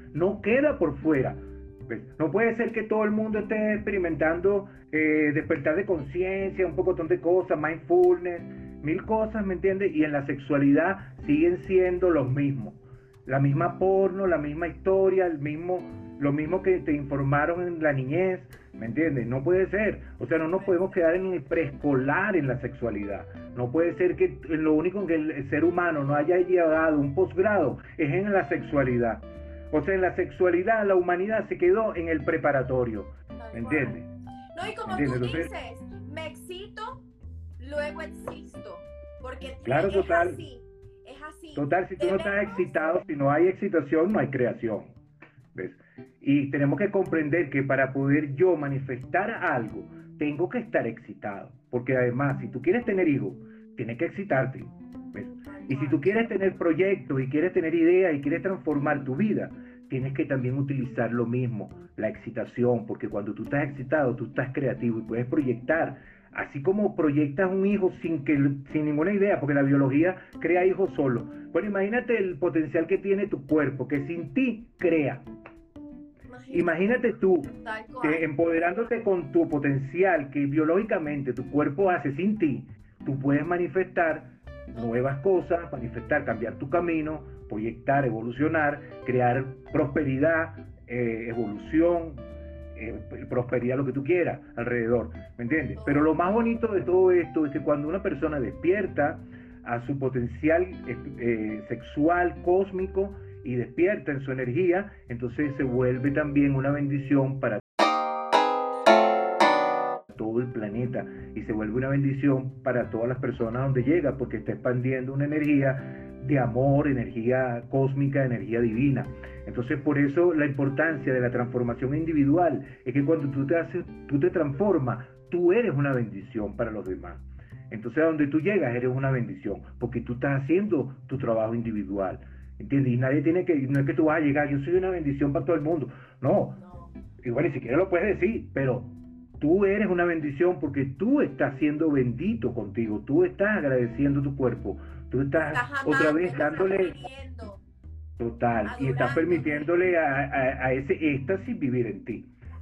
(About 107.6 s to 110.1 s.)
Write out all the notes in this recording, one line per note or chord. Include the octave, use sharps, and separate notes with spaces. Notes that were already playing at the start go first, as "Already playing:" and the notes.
A#3 D#4 G4 C5 D#5
C4 D#4 G#4 B4
F#3 A3 C4 F4
D#3 F#3 B3 D4